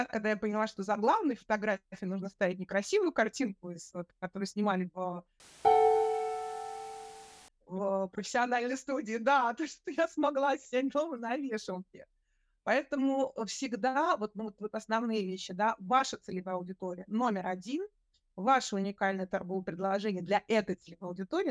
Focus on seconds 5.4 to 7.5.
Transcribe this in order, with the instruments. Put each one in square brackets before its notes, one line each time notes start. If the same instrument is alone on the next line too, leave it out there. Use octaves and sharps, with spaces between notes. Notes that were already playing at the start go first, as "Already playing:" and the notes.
[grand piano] A4 F#5 G5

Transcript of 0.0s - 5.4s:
когда я поняла, что за главной фотографией нужно ставить некрасивую картинку, из, вот, которую снимали в,